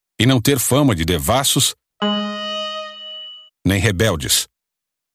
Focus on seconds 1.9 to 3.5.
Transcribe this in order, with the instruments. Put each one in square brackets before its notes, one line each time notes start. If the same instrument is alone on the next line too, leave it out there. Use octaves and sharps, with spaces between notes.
[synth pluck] G#3 [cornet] D#5 [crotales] F#7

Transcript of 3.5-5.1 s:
nem rebeldes.